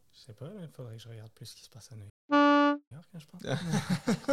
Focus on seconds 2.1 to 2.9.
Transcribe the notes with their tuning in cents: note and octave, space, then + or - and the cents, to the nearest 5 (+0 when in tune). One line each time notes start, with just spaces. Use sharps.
D4 -25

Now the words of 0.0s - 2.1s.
Je sais pas, il faudrait que je regarde plus ce qui se passe à New